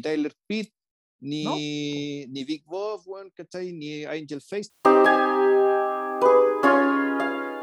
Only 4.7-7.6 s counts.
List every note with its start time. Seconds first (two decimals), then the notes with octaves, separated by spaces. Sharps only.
4.85 C4 D#4 G4 C5
5.04 G4 G#5
6.21 G#4 B4
6.63 C#4 F4 C#5
7.20 F5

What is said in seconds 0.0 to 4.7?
Tyler Pitt, ni, ni Big Bob, ni Angel Face,